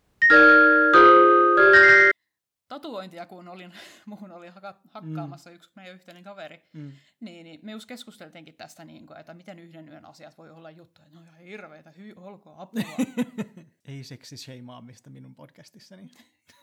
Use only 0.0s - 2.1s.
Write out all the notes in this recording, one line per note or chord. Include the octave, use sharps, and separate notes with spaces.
A#6
D#4 A#4 D5 F6 G#6
F4 G#4 C5 D#6 G6
G4 D5 F6 G#6
G6 A#6
C7
G6 A#6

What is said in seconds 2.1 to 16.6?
tatuointia, kun olin, muhun oli haka, hakkaamassa mm. yksi meidän yhteinen kaveri, Mm. niin, niin me just keskusteltiinkin tästä, niin kuin, että miten yhden yön asiat voi olla juttuja. No ihan hirveitä, hy, olkoon apua. Ei seksisheimaamista minun podcastissani.